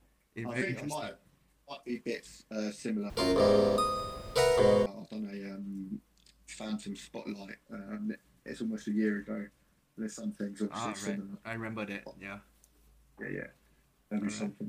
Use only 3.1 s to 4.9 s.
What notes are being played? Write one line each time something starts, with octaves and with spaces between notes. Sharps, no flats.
F#2 F4 A#4
E2 G#2 G3
D#6
A#4 B4 E5 F#5 A#5
G#2 B2